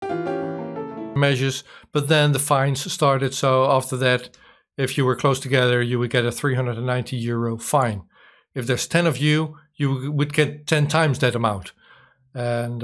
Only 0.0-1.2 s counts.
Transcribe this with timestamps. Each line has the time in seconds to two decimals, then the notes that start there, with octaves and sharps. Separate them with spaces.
0.02 G4
0.09 E3 F4
0.26 C#4 G4
0.42 E3
0.58 A#3
0.76 C#3 A4
0.91 A3
0.97 E4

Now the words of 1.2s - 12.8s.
measures, but then the fines started. So after that, if you were close together, you would get a 390 euro fine. If there's 10 of you, you would get 10 times that amount, and